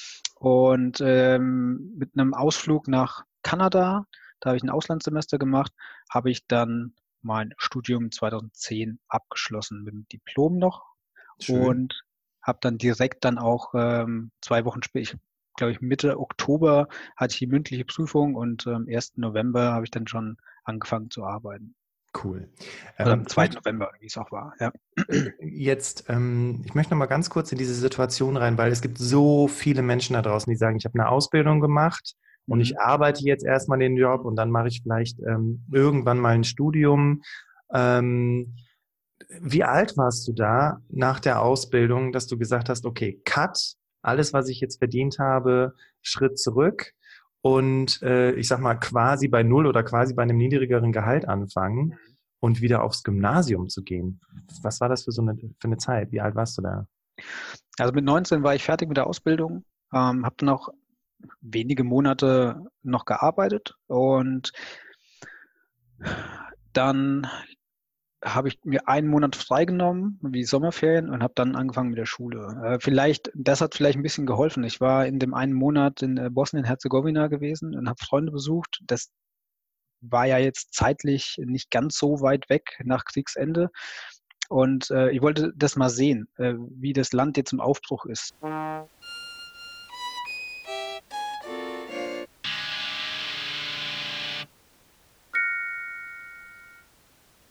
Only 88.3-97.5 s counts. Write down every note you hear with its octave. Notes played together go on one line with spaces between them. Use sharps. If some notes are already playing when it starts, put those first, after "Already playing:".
D#3
F6
F6
B5
D#7
G4 E5
G#5
C4 F4 F#4 A4 A#4 D5
A#3 D4 F4 C5 C#5 F5
D3 G#3
F6 F#6 A#6 C#7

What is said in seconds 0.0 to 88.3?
Und ähm, mit einem Ausflug nach Kanada, da habe ich ein Auslandssemester gemacht, habe ich dann mein Studium 2010 abgeschlossen mit dem Diplom noch Schön. und habe dann direkt dann auch ähm, zwei Wochen später, glaube ich, Mitte Oktober hatte ich die mündliche Prüfung und am ähm, 1. November habe ich dann schon angefangen zu arbeiten. Cool. Ähm, am 2. November, wie es auch war. Ja. Jetzt, ähm, ich möchte noch mal ganz kurz in diese Situation rein, weil es gibt so viele Menschen da draußen, die sagen, ich habe eine Ausbildung gemacht und ich mhm. arbeite jetzt erstmal den Job und dann mache ich vielleicht ähm, irgendwann mal ein Studium. Ähm, wie alt warst du da nach der Ausbildung, dass du gesagt hast, okay, Cut, alles, was ich jetzt verdient habe, Schritt zurück und äh, ich sag mal quasi bei null oder quasi bei einem niedrigeren Gehalt anfangen mhm. und wieder aufs Gymnasium zu gehen. Was war das für so eine, für eine Zeit? Wie alt warst du da? Also mit 19 war ich fertig mit der Ausbildung, ähm, habe dann auch wenige Monate noch gearbeitet und Dann habe ich mir einen Monat freigenommen, wie Sommerferien, und habe dann angefangen mit der Schule. Äh, vielleicht, das hat vielleicht ein bisschen geholfen. Ich war in dem einen Monat in äh, Bosnien-Herzegowina gewesen und habe Freunde besucht. Das war ja jetzt zeitlich nicht ganz so weit weg nach Kriegsende. Und äh, ich wollte das mal sehen, äh, wie das Land jetzt im Aufbruch ist,